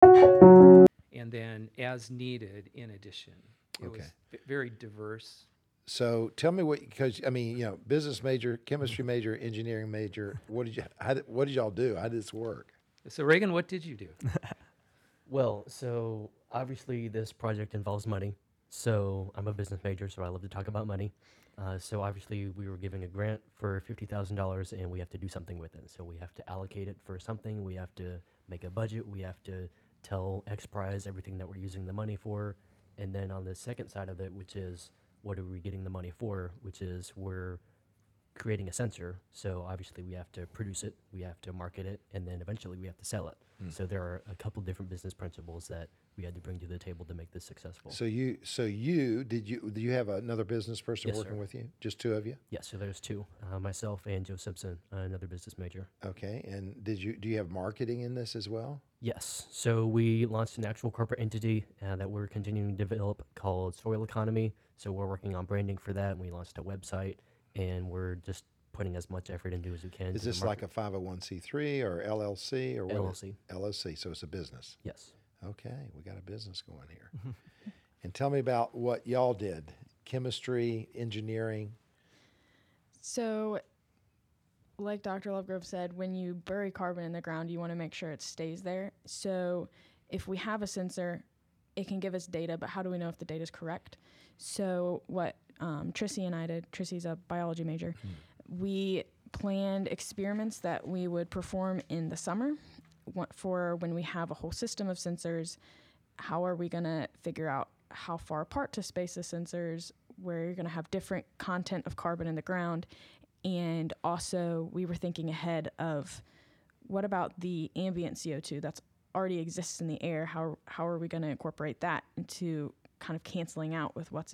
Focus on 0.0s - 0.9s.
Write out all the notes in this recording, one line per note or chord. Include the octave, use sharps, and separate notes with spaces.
F#4
C#5
F#3
C#4